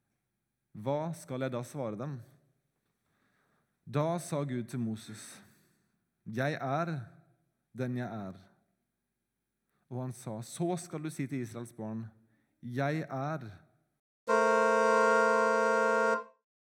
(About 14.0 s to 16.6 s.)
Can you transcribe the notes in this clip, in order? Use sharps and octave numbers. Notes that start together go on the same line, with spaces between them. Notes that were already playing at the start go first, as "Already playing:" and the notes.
A3 A#4 C5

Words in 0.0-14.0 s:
Hva skal jeg da svare dem? Da sa Gud til Moses, Jeg er den jeg er. Og han sa, Så skal du si til Israels barn, Jeg er,